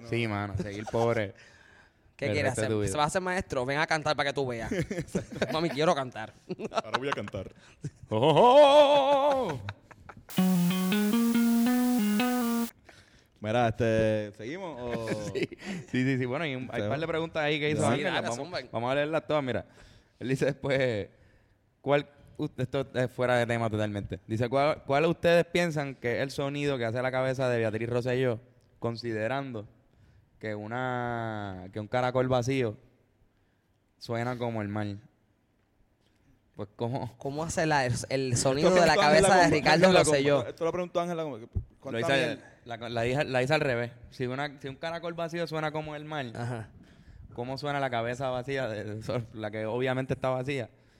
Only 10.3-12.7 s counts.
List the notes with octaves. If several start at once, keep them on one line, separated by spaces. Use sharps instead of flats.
F#3
F3
F#3
G#3
A#3
A#3
B3
G#3
B3
A#3